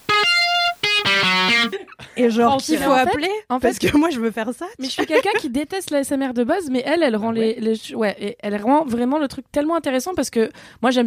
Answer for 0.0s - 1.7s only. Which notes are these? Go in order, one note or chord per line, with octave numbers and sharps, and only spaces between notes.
G#4
F5
G#4
G3
F#3
A#3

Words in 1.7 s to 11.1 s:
Et genre, qu'il faut en fait- appeler En fait Parce que moi, je veux faire ça. Mais je suis quelqu'un qui déteste la SMR de base, mais elle, elle rend ouais les, les, ouais, et elle rend vraiment le truc tellement intéressant parce que moi j'aime